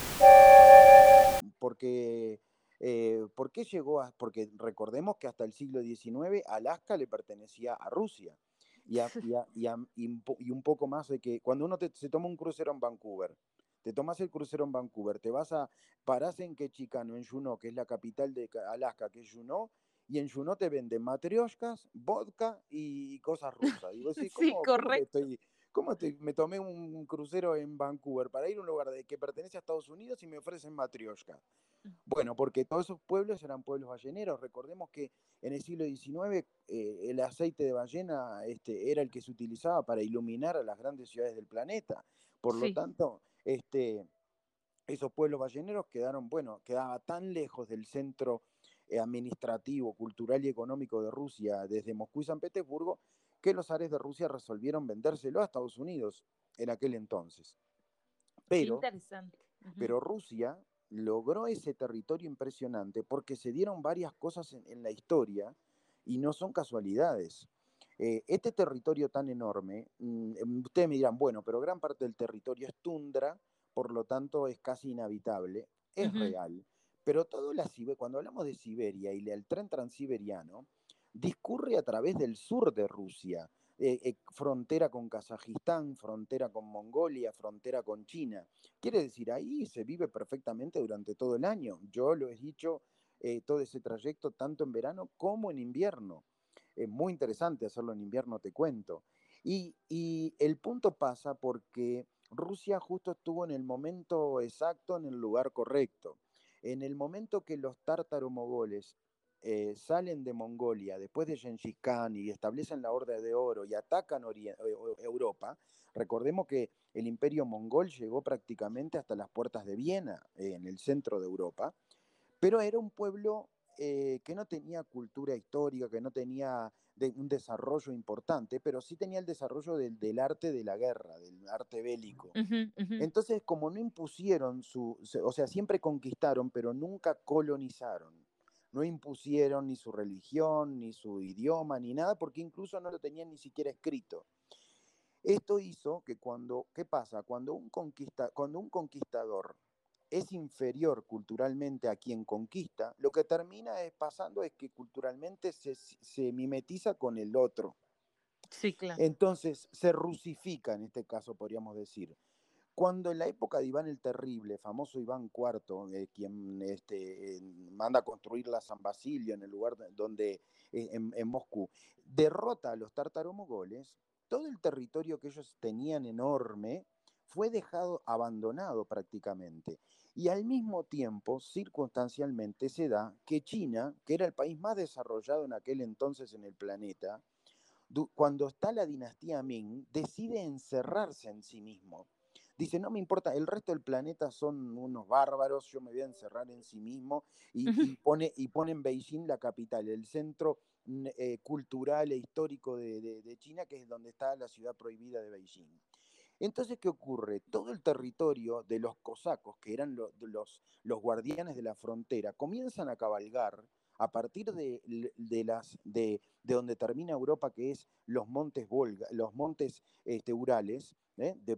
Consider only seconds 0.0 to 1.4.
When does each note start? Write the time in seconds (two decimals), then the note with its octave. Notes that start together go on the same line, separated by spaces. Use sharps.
0.20 C#5 D5 G5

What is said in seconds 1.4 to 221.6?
porque, eh, ¿Por qué llegó a...? Porque recordemos que hasta el siglo XIX Alaska le pertenecía a Rusia. Y, y, un poco más de que cuando uno se toma un crucero en Vancouver, te tomas el crucero en Vancouver, te vas a, parás en Quechicano, en Juneau, que es la capital de Alaska, que es Juneau, y en Juneau te venden matrioshkas, vodka y cosas rusas. sí, correcto. ¿Cómo me tomé un crucero en Vancouver para ir a un lugar de, que pertenece a Estados Unidos y me ofrecen matrioshka? Mm. Bueno, porque todos esos pueblos eran pueblos balleneros. Recordemos que en el siglo XIX eh, el aceite de ballena este, era el que se utilizaba para iluminar a las grandes ciudades del planeta. Por lo tanto, este, esos pueblos balleneros quedaron, bueno, quedaba tan lejos del centro eh, administrativo, cultural y económico de Rusia desde Moscú y San Petersburgo, que los ares de Rusia resolvieron vendérselo a Estados Unidos en aquel entonces. Pero, pero Rusia logró ese territorio impresionante porque se dieron varias cosas en, la historia y no son casualidades. Eh, este territorio tan enorme, mm, ustedes me dirán, bueno, pero gran parte del territorio es tundra, por lo tanto es casi inhabitable, es real. Pero todo la cuando hablamos de Siberia y el tren transiberiano, discurre a través del sur de Rusia, eh, eh, frontera con Kazajistán, frontera con Mongolia, frontera con China. Quiere decir, ahí se vive perfectamente durante todo el año. Yo lo he dicho, eh, todo ese trayecto, tanto en verano como en invierno. Es muy interesante hacerlo en invierno, te cuento. Y, y el punto pasa porque Rusia justo estuvo en el momento exacto, en el lugar correcto. En el momento que los tártaro-mogoles eh, salen de Mongolia después de Gengis Khan y establecen la Horda de Oro y atacan eh, Europa, recordemos que el imperio mongol llegó prácticamente hasta las puertas de Viena, eh, en el centro de Europa, pero era un pueblo que no tenía cultura histórica, que no tenía un desarrollo importante, pero sí tenía el desarrollo del, arte de la guerra, del arte bélico. Entonces, como no impusieron su, o sea, siempre conquistaron, pero nunca colonizaron. No impusieron ni su religión, ni su idioma, ni nada, porque incluso no lo tenían ni siquiera escrito. Esto hizo que cuando, ¿qué pasa? Cuando un, conquista, cuando un conquistador es inferior culturalmente a quien conquista, lo que termina es pasando es que culturalmente se, se mimetiza con el otro. Sí, claro. Entonces se rusifica, en este caso podríamos decir. Cuando en la época de Iván el Terrible, famoso Iván IV, eh, quien este, manda a construir la San Basilio en el lugar donde, eh, en, Moscú, derrota a los tártaro-mogoles, todo el territorio que ellos tenían enorme fue dejado abandonado prácticamente. Y al mismo tiempo, circunstancialmente, se da que China, que era el país más desarrollado en aquel entonces en el planeta, cuando está la dinastía Ming, decide encerrarse en sí mismo. Dice, no me importa, el resto del planeta son unos bárbaros, yo me voy a encerrar en sí mismo y, pone, y pone en Beijing la capital, el centro mm, eh, cultural e histórico de, de, China, que es donde está la ciudad prohibida de Beijing. Entonces, ¿qué ocurre? Todo el territorio de los cosacos, que eran los, los guardianes de la frontera, comienzan a cabalgar a partir de, las, de, donde termina Europa, que es los montes Volga, los montes este, Urales, ¿eh?